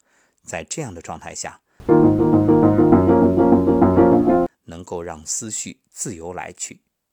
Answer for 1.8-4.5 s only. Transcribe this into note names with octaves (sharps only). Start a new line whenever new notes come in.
D#3 A#3 F4
G#2
D#3 A#3 F4
G#2
D#3 A#3 F4
G#2
D#3 A#3 F4
F#2
F3 A#3 C#4
F#2
F3 A#3 C#4
F#2
F3 A#3 C#4
F#2
F3 A#3 C#4
A#1
F3 C4 F4